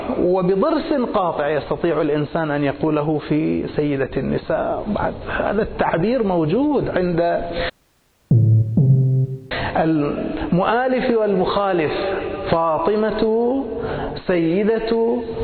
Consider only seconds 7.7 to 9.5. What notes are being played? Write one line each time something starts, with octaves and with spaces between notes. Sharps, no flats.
A2
C3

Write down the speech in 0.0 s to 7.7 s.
وبضرس قاطع يستطيع الإنسان أن يقوله في سيدة النساء. بعد هذا التعبير موجود عند